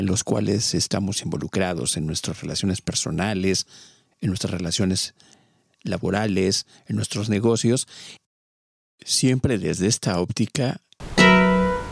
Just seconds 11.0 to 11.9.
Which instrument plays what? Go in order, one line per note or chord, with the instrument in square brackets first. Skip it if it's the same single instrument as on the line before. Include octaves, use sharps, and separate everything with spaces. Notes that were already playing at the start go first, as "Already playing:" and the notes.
[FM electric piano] F#3 [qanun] A#4 E5 B5 [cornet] B4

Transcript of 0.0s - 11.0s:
en los cuales estamos involucrados, en nuestras relaciones personales, en nuestras relaciones laborales, en nuestros negocios, siempre desde esta óptica